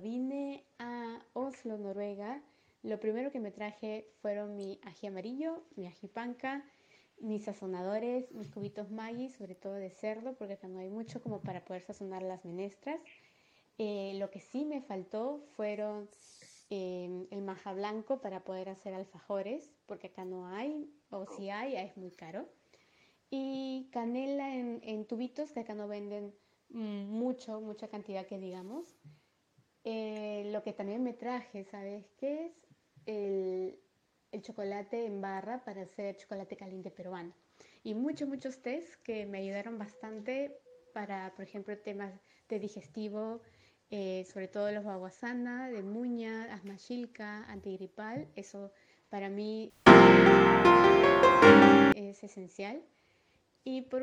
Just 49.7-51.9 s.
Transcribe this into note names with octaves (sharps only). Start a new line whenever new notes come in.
C2 C3 F3 A#3 G4
G4
F4
G4
C#5
C5
G#2 G3 C#4 A#4
G4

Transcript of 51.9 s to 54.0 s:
es esencial. Y por